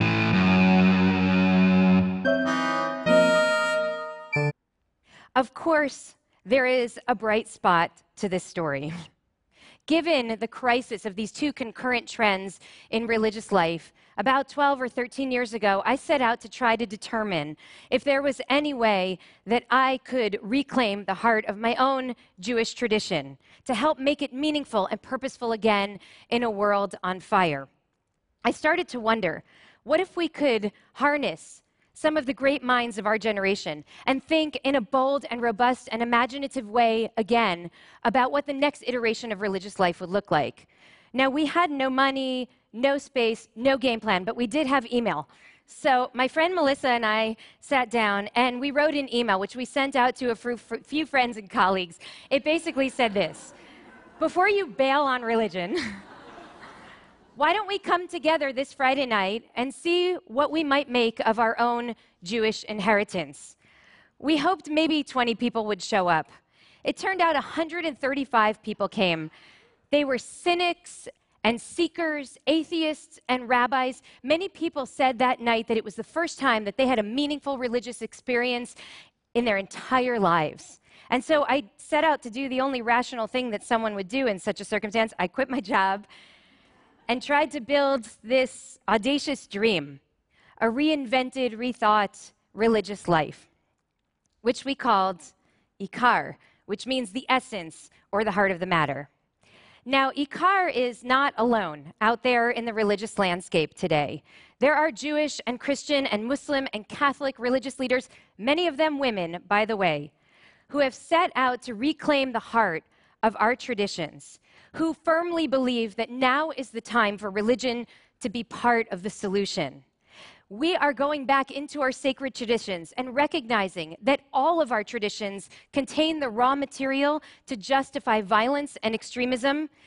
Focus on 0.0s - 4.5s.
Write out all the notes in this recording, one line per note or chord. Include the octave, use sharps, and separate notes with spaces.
A2 E3
F#2
C4 C#5 E5 G6
E3 D#4
F3 A#3 C4 A#4 D#5
D#6
D3 A5 D7